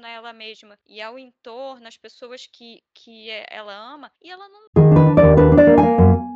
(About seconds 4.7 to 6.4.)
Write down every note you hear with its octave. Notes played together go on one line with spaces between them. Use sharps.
D#3 G#4
D4 B4
D4
D#2 D5
D4 B4
D4
D5
A#3
G#5
A#3
F#2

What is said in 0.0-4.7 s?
a ela mesma e ao entorno, as pessoas que, que ela ama, e ela não,